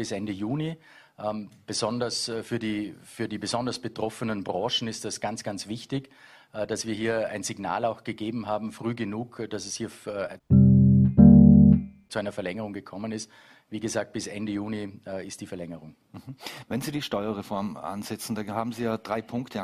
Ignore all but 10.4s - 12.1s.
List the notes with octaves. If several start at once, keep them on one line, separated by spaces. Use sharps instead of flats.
F2 C3 G3
D#2 D3 G3 A#3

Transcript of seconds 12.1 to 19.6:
zu einer Verlängerung gekommen ist. Wie gesagt, bis Ende Juni ist die Verlängerung. Mhm. Wenn Sie die Steuerreform ansetzen, da haben Sie ja drei Punkte